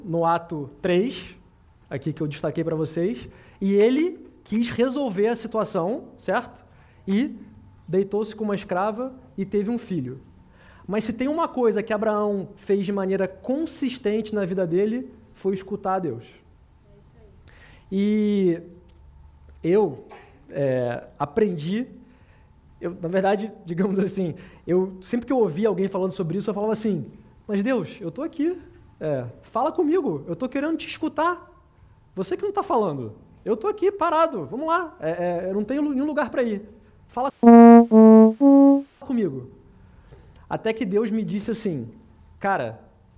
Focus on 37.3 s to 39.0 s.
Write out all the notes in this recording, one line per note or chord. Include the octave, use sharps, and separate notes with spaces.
A#3
A3
C#4